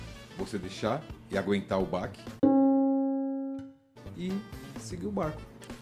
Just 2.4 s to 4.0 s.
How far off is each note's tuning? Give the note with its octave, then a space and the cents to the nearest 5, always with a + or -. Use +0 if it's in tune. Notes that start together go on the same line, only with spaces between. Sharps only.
C#4 -40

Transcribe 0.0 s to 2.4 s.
você deixar e aguentar o baque